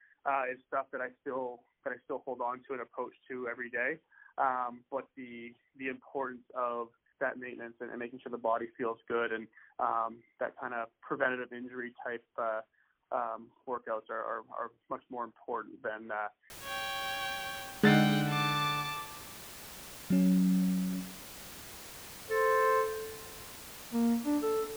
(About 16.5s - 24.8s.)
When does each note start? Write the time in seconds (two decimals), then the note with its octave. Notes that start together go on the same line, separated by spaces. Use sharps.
16.63 C#5 G5
17.83 D3 G#3 D#4 F#5 G5 A6 C7
18.29 A5 D6
20.10 F#3 C#4
22.30 A4 C5
23.93 A#3
24.26 D4
24.43 A4